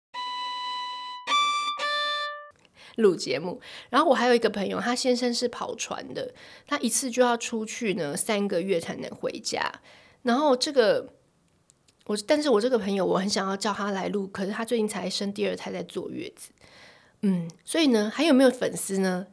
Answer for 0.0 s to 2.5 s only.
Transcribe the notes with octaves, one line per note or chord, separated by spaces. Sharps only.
B5
D6
D5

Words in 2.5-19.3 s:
录节目，然后我还有一个朋友，他先生是跑船的，他一次就要出去呢三个月才能回家。然后这个我，但是我这个朋友，我很想要叫他来录，可是他最近才生第二胎，在坐月子。嗯，所以呢，还有没有粉丝呢？